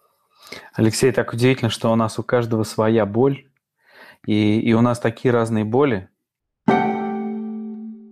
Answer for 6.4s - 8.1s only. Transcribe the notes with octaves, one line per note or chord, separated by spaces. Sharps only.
A3 G4 F#5 G5